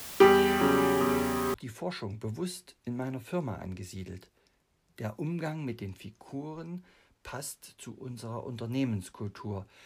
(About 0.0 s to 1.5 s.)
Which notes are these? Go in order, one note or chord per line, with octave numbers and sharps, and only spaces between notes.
E2 G3 G4
C#3 F#3
E2